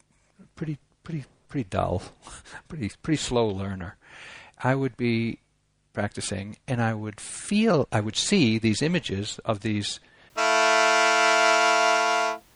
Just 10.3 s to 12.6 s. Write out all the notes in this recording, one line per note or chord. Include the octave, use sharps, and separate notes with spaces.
A3 E4 F5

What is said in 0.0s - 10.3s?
pretty, pretty, pretty dull, pretty, pretty slow learner. I would be practicing, and I would feel, I would see these images of these